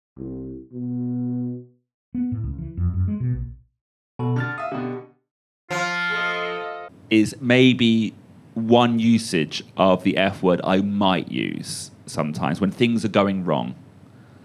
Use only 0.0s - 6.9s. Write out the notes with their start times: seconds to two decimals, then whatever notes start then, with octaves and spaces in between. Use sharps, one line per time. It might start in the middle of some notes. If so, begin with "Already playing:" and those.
0.18 C2
0.73 B2
2.15 B3
2.32 A2
2.44 C#2
2.58 E3
2.77 F2
2.94 F#2
3.08 G#3
3.20 B2
3.33 A#1
4.19 B2 A4
4.36 D3 A5 F6 A6
4.58 E5 F5 D#6
4.72 B2 D3 G4
5.71 F3 F4
6.10 A4 D#5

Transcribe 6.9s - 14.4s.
is maybe one usage of the F word I might use sometimes when things are going wrong.